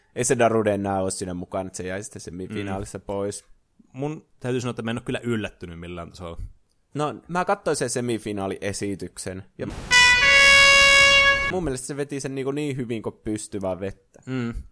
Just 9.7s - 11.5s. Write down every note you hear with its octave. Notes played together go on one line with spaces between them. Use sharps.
B4
C#5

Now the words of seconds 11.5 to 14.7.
mun mielestä se veti sen niin, niin hyvin kuin pystyvää vettä. Mm.